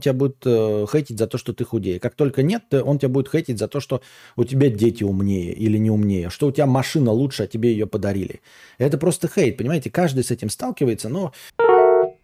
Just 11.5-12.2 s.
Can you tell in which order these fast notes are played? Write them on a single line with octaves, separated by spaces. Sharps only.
A#4 A4 F#4 F#5 E5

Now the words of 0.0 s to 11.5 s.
тебя будет э, хейтить за то, что ты худее. Как только нет, он тебя будет хейтить за то, что у тебя дети умнее или не умнее, что у тебя машина лучше, а тебе ее подарили. Это просто хейт, понимаете? Каждый с этим сталкивается, но